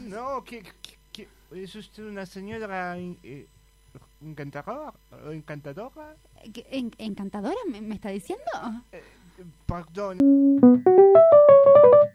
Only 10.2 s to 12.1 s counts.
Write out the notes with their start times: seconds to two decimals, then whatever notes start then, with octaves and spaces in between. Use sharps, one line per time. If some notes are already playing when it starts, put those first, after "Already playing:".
Already playing: C#4
10.63 B3
10.86 F#4
10.98 G4
11.15 E5
11.32 D5
11.49 C#5
11.66 C#5
11.75 D5
11.84 B4
11.93 D5